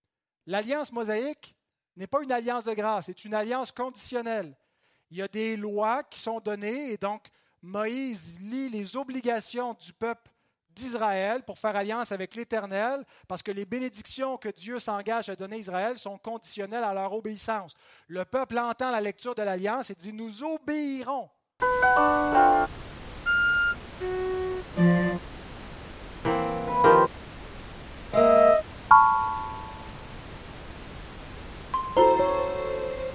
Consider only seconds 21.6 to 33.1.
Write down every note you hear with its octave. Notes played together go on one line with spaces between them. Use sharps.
B4
F#5
D4 C#6
A3 C4 F4
F6
F#4
F3 D5
E3 A#3 C4
B4
D#3 F3 G4 A#4
G#3 A#3 D#5 E5
A5 B5 C#6 F6
C6
E4 F#4 A4 C5 A#5
C#5